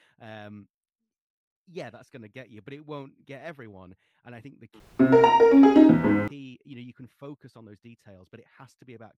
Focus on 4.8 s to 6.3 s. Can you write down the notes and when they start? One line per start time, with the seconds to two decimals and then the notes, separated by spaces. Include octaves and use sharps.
4.99 C3
5.12 A#4
5.24 A#5
5.40 A#4
5.51 C#4
5.63 G#4
5.76 D#4
5.89 E2
6.04 G#2